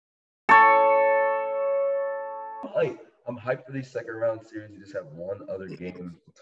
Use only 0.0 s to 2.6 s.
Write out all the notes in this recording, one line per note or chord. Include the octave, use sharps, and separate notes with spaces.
A4 C#5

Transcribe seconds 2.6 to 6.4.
hyped. I'm hyped for these second round series. You just have one other game to